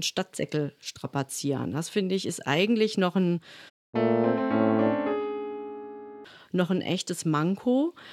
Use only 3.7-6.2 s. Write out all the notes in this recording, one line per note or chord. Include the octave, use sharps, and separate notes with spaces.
A#2 A3
C4
C4
A2 C#4
D4
G#4